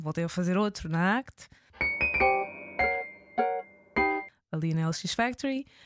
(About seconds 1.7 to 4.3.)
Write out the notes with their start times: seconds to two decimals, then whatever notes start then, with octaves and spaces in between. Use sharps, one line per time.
1.81 C#7
2.01 D#7
2.14 D7
2.20 G4 C5 D#5 G#5 C#7
2.79 A#4 C#5 F#5 C7
3.38 A#4 C#5 F#5
3.96 D#4 G4 B4 C7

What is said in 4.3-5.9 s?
ali na LX Factory,